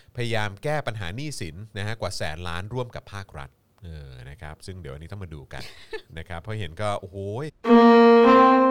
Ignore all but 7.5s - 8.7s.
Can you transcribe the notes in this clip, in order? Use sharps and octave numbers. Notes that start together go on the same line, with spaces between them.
A#3
C4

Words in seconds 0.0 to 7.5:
พยายามแก้ปัญหาหนี้สินนะฮะกว่าแสนล้านร่วมกับภาครัฐเออนะครับซึ่งเดี๋ยวอันนี้ต้องมาดูกันนะครับเพราะเห็นก็โอ้โห